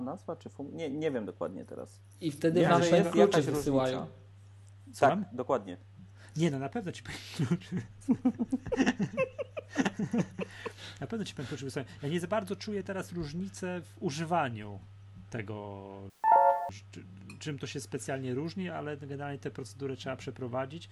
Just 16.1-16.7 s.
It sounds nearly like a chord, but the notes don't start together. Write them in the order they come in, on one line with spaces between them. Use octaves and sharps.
A5 A#5 F5 C#5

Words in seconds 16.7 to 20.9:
czy, czym to się specjalnie różni, ale generalnie te procedury trzeba przeprowadzić.